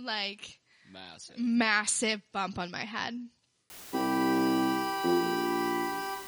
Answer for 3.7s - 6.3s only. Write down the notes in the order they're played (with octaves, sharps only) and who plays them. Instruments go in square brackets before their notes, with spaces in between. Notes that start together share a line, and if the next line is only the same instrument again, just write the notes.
[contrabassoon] C2 [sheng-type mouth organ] G4 B5
[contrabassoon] F2
A#1